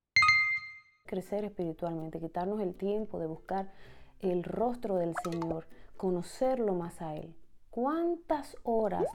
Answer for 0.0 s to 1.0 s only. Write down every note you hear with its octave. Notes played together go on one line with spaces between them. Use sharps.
C7
D#6
C7